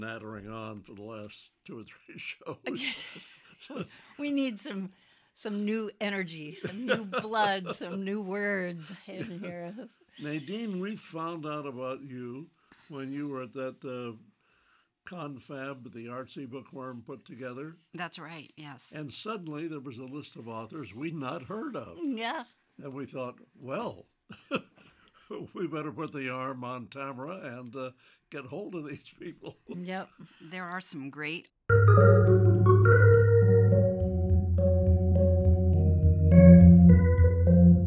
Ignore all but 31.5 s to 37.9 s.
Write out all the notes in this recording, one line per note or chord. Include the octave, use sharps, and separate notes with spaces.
G#2 A#4
G#4
F#3 A#4
G#4
G#2 F#4
F4
G#2
F#4
G#2 A#4
B4
A#4
G#2
F#3
F#3
F2
F2
F#3
F2
F#3
F2
D#3
F2
F3 C#5
F2
F2 B4
F2
F3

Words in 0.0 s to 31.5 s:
nattering on for the last two or three shows. we need some some new energy, some new blood, some new words in here. Nadine, we found out about you when you were at that uh, confab that the artsy bookworm put together. That's right, yes. And suddenly there was a list of authors we'd not heard of. Yeah. And we thought, well, we better put the arm on Tamara and uh, get hold of these people. Yep. There are some great